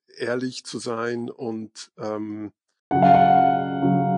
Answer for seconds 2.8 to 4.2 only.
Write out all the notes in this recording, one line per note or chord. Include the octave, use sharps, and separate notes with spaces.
C#3 F#3 F#5
F5
F#5
C#3 F#3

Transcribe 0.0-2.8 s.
ehrlich zu sein und ähm,